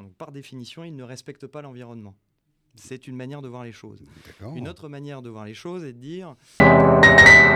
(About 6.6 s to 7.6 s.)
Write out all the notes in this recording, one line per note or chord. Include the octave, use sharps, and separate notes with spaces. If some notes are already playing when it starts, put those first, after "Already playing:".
Already playing: E2 C3 E3 G#3 C#4 B6
A#6
A#6
B6